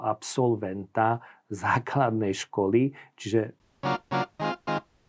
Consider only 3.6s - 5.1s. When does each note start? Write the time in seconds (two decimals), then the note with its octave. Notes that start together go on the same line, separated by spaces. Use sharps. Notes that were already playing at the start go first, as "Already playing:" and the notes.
3.83 C#3 F#3 A#3 D4 F4
4.11 C#3 F#3 A#3 D4 F4
4.40 D#3 G#3 C4 F4
4.67 D#3 G#3 C4 F4